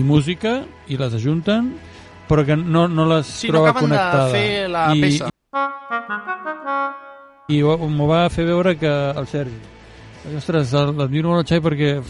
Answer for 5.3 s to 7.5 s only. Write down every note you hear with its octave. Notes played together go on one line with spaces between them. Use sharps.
C#4
A#3
G#3
F#4
D#4
C#4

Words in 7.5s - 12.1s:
I ho- m'ho va fer veure que el Sergi. Ostres, el- l'admiro molt el Xavi perquè